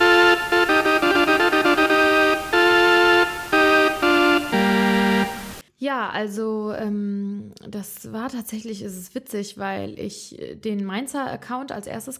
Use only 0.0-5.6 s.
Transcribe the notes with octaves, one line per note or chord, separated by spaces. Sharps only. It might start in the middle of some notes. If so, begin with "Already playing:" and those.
Already playing: F4 A4
F4 A4
D#4 G4
D#4 G4
D4 F4
G4
D4 F4
D#4 G4
F4 A4
D#4 G4
D4 F4
D#4 G4
D#4 G4
F4 A4
D#4 G4
D4 F4
G3 A#3